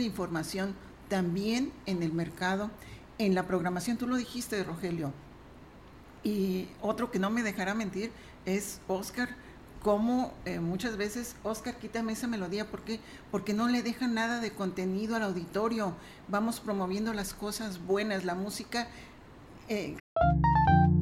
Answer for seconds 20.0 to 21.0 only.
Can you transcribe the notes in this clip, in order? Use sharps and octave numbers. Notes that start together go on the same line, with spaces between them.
E5
C#2 C#3 E3 F5
A#5
A5
F2 D3 F3 G5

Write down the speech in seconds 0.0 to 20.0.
la información, también en el mercado, en la programación. Tú lo dijiste, Rogelio. Y otro que no me dejará mentir es Oscar como eh, muchas veces, Oscar, quítame esa melodía, ¿por qué? Porque no le deja nada de contenido al auditorio. Vamos promoviendo las cosas buenas, la música eh,